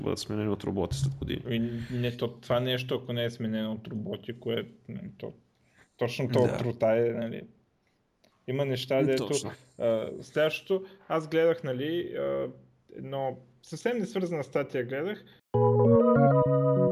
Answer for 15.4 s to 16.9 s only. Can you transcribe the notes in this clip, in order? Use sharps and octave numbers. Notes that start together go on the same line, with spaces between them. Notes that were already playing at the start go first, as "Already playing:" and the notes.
A#2 G#4 B4
B4
A#3 A#4 C#5
B4 D#5
C#3 C#5 F5
B4 D#5
C#3
F#3